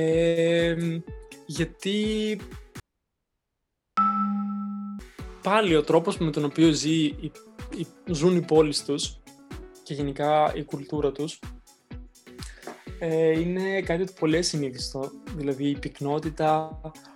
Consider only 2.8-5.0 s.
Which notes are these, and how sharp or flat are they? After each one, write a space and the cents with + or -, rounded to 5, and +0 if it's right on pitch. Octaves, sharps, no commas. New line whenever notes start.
G#3 -40 E6 +0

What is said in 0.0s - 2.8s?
γιατί